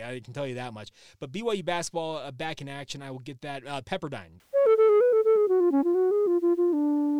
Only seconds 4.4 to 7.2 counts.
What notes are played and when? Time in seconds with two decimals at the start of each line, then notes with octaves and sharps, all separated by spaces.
4.54 C#5
4.66 A4
4.77 A4
4.89 G#4
5.01 B4
5.13 A4
5.25 A4
5.36 G#4
5.48 F#4
5.60 F4
5.72 C#4
5.84 F4
5.94 F#4
6.11 G#4
6.27 F4
6.42 F4
6.57 F4
6.73 D4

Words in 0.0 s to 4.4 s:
I can tell you that much. But BYU basketball uh, back in action. I will get that. Uh, Pepperdine.